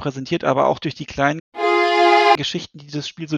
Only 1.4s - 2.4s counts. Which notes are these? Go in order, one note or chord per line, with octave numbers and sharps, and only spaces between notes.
F4 G#4